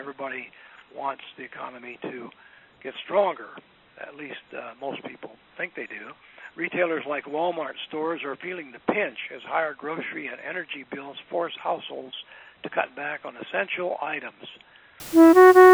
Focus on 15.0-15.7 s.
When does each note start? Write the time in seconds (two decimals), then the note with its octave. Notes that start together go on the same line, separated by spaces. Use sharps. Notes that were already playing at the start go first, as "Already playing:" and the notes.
15.14 E4
15.35 F#4
15.54 F#4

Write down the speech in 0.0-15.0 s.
Everybody wants the economy to get stronger. At least uh, most people think they do. Retailers like Walmart stores are feeling the pinch as higher grocery and energy bills force households to cut back on essential items.